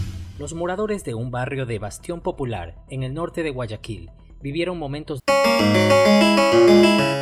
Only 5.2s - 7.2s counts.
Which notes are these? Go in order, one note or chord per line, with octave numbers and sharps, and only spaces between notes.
C#4
A#3
G#2
F#3
C#4
G#3
E4
C#4
A#2
G#3
E4
C#3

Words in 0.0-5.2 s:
Los moradores de un barrio de Bastión Popular, en el norte de Guayaquil, vivieron momentos